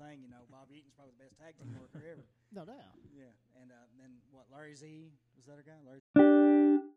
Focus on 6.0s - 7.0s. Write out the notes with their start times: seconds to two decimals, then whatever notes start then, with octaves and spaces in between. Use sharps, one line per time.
6.16 D4 G4